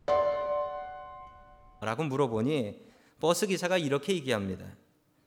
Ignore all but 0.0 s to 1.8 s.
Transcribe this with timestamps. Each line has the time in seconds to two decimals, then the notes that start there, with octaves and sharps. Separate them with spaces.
0.08 D5 F#5 C6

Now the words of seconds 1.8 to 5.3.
라고 물어보니 버스 기사가 이렇게 얘기합니다.